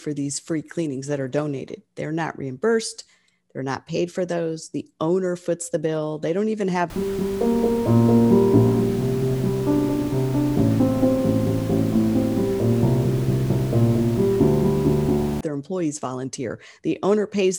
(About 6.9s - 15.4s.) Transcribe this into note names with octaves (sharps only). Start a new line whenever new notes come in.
G3
G3
A#3
A#3
A#2
A#3
G3
A#1
G3
C3
C3
G3
D4
D4
C3
D4
A1
C4
C4
A1
A1
A1
A2
C4
G3
A#2
C2
C2
C2
C2
A#2
A#2
G3
D2
G3
D2
D2